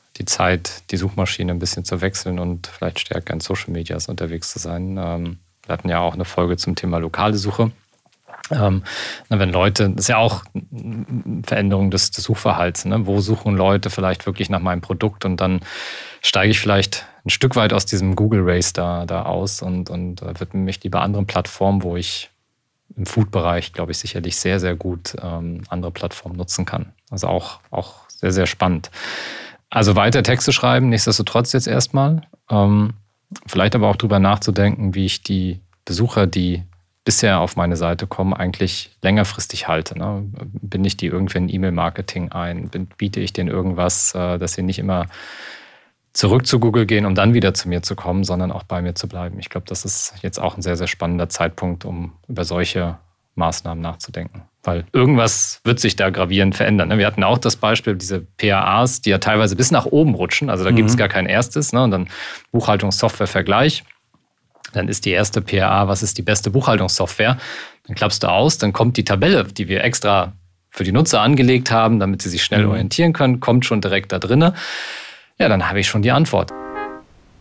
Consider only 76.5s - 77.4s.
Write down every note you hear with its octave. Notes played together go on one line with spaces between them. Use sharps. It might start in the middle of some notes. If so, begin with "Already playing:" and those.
Already playing: C4 D#4 G4
G#4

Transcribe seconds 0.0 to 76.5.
die Zeit, die Suchmaschine ein bisschen zu wechseln und vielleicht stärker in Social Medias unterwegs zu sein. Ähm, wir hatten ja auch eine Folge zum Thema lokale Suche. Ähm, wenn Leute, das ist ja auch eine Veränderung des, des Suchverhalts. Ne? Wo suchen Leute vielleicht wirklich nach meinem Produkt und dann steige ich vielleicht ein Stück weit aus diesem Google Race da, da aus und, und äh, widme mich lieber anderen Plattformen, wo ich im Food-Bereich, glaube ich, sicherlich sehr, sehr gut ähm, andere Plattformen nutzen kann. Also auch, auch sehr, sehr spannend. Also weiter Texte schreiben, nichtsdestotrotz jetzt erstmal. Ähm, vielleicht aber auch drüber nachzudenken, wie ich die Besucher, die bisher auf meine Seite kommen, eigentlich längerfristig halte. Ne? Bin ich die irgendwie in E-Mail-Marketing ein? biete ich denen irgendwas, äh, dass sie nicht immer zurück zu Google gehen, um dann wieder zu mir zu kommen, sondern auch bei mir zu bleiben. Ich glaube, das ist jetzt auch ein sehr, sehr spannender Zeitpunkt, um über solche Maßnahmen nachzudenken. Weil irgendwas wird sich da gravierend verändern. Ne? Wir hatten auch das Beispiel, diese PAAs, die ja teilweise bis nach oben rutschen. Also da mhm. gibt es gar kein erstes. Ne? Und dann Buchhaltungssoftware-Vergleich. Dann ist die erste PAA, was ist die beste Buchhaltungssoftware? Dann klappst du aus, dann kommt die Tabelle, die wir extra für die Nutzer angelegt haben, damit sie sich schnell mhm. orientieren können, kommt schon direkt da drinne. Ja, dann habe ich schon die Antwort.